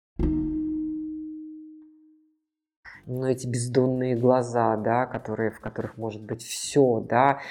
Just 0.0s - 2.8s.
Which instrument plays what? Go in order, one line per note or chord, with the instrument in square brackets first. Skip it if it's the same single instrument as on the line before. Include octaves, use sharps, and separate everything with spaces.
[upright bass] D#4 E4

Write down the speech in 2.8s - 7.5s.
но эти бездонные глаза, да, которые, в которых может быть все, да.